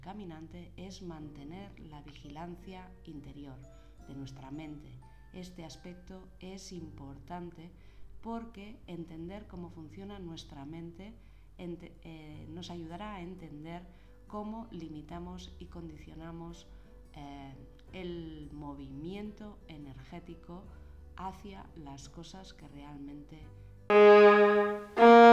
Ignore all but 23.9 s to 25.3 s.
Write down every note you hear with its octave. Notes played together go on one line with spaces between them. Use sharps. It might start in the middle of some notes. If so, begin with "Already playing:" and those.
Already playing: G#3
A#3